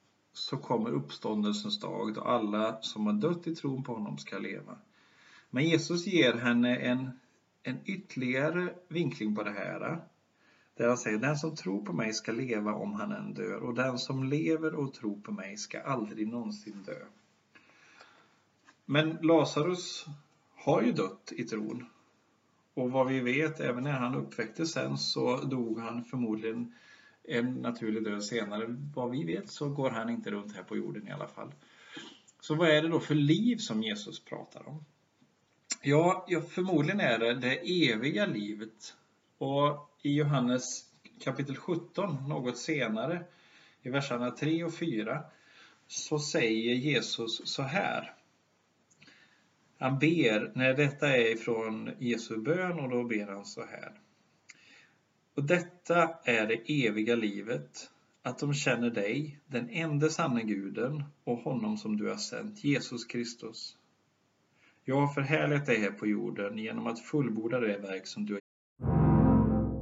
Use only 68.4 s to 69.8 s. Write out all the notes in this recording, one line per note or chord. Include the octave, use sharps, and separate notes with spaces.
C2 F2 A2 D#3